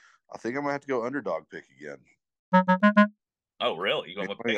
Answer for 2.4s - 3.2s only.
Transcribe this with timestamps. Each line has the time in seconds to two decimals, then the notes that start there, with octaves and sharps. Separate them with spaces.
2.54 F#3
2.68 F#3
2.83 G#3
2.97 G#3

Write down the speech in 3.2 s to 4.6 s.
Oh, really? You going with pace?